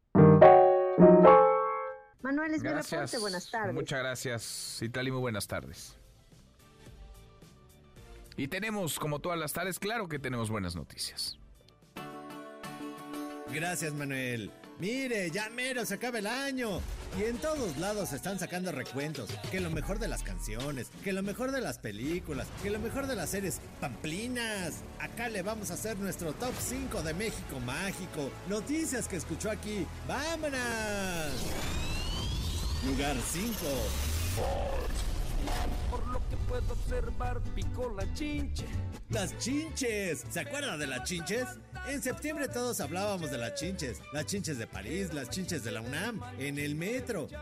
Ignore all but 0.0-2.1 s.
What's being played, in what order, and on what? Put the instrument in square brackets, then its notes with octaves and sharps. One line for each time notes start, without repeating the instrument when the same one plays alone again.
[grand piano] G2 D#3
F#4 C#5 D#5 G5
F3 F#3 D#4
A4 C5 G#5 C#6